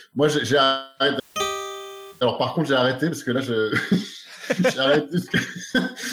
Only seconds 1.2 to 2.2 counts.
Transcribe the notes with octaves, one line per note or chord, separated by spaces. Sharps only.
G4 D#5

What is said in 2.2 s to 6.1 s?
Alors par contre j'ai arrêté parce que là je j'ai arrêté parce que